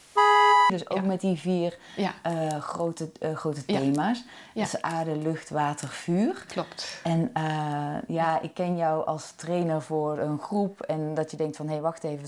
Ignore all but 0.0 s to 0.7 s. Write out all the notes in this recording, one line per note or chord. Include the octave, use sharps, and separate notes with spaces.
G#4 B5